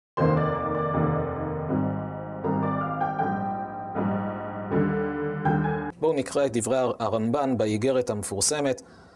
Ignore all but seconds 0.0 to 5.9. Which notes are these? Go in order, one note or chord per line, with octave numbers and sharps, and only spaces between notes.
F1 D#2 D#3 A#3 C5 C6
D5 D6
D5 D6
D5 D6
F1 D#2 D#3 A#3
G#1 G#2 G3 C4
G#1 G#2 G3 C4 A#4 A#5
D5 D6
F5 F6
G5 G6
A#1 G#2 G3 G5 G6
A#1 G#2 G3
D#2 D3 G3
D#2 D3 G3 G5 G6
G#5 G#6